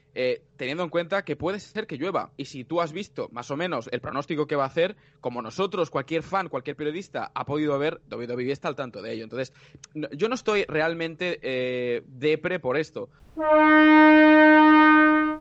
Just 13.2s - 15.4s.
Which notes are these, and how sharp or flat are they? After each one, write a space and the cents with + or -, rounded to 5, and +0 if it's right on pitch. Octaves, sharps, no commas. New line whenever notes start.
D#4 -20